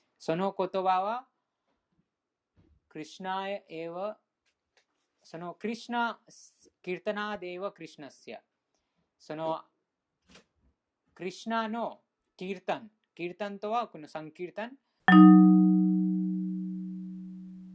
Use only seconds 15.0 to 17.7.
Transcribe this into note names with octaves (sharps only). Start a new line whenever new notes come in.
F#3 D#4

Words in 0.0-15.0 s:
その言葉は、クリシナエヴァ、そのクリシナ、キルタナデーワクリシナスヤ。その、クリシナのキルタン、キルタンとはこのサンキルタン、